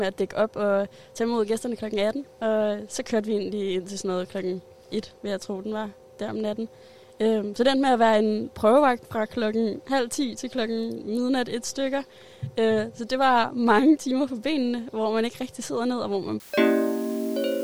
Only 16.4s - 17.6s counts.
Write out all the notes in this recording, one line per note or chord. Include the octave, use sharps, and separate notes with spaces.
D5
A#3 C#4 E4 G4 D#5
C#5
C5